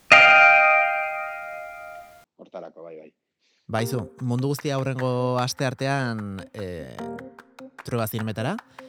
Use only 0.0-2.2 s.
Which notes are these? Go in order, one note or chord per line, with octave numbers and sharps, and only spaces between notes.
D#5 F5 G5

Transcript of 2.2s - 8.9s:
Hortarako, bai, bai. Baizu, mundu guztia aurrengo aste artean e, trueba zinemetara,